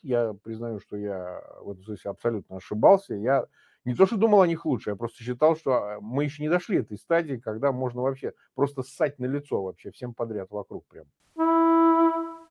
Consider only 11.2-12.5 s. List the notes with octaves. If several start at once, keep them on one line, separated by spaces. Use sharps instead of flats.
E4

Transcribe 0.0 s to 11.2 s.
Я признаю, что я в этом смысле абсолютно ошибался. Я не то, что думал о них лучше, я просто считал, что а, мы еще не дошли этой стадии, когда можно вообще просто ссать на лицо вообще всем подряд вокруг, прям